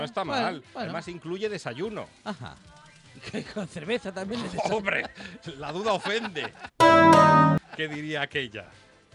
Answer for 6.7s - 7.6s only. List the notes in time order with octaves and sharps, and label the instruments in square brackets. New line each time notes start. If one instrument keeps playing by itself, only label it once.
[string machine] G2 D#3 G3 A#3 C#4 [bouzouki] E4
[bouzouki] D#4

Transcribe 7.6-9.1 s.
que diría aquella.